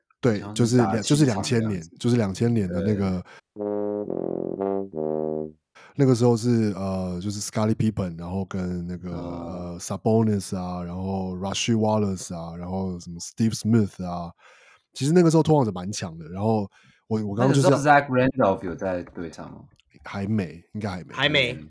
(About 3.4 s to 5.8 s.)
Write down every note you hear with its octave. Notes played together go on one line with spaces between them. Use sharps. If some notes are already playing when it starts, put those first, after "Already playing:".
G#2
F1
G2
D#2